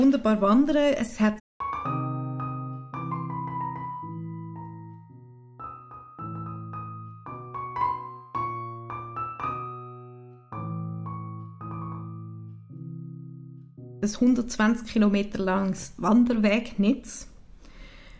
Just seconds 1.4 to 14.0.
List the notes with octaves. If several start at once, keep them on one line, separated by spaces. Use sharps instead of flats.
C#6
D6
C3 D#3 D#6
D#6
C3 E3 D6
C6
B5
B5
A#5
B5
A2 E3
A#5
B2
E6
D#6
D#6
A2 E3 E6
E6
D#6
D#6
B2 D6
C#6
B5
C6
A#2 C#6
D6
E6
D6
B2 D#6
A2 E3 D6
C#6
A2 E3 D#6
D6
C#6
D6
C3 E3
B2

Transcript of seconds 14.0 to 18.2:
ein 120 Kilometer langes Wanderwegnetz.